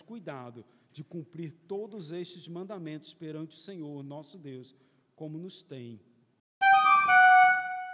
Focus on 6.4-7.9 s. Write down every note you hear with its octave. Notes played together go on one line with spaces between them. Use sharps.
G5
D#6
D6
D6
F#5